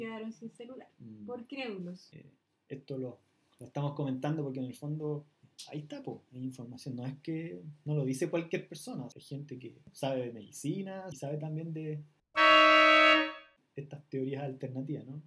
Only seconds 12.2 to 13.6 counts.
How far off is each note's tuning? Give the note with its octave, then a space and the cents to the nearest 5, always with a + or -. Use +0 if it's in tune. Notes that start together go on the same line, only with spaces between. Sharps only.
D#4 +0 C#5 +20 E5 +0